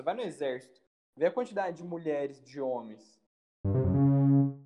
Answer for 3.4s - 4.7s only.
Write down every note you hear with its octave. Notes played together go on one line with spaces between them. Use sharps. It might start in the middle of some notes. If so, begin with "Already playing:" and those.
G2
C3
F#2
C#3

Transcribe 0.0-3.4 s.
Você vai no exército, vê a quantidade de mulheres, de homens.